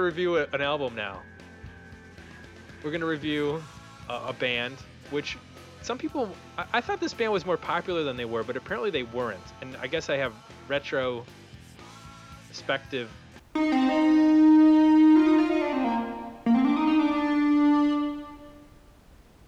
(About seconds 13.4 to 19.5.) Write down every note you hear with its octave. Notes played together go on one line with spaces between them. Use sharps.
D#4
C4
D#4
F4
D#4
F4
D#4
D4
C4
A#3
A#3
C4
D4
D#4
D#4
D4